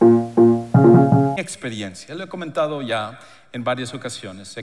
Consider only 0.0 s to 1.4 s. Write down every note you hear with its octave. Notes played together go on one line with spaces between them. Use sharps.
A#2
A#2
C#3
A#2
C#3
C#3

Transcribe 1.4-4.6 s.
experiencia. Lo he comentado ya en varias ocasiones. Sé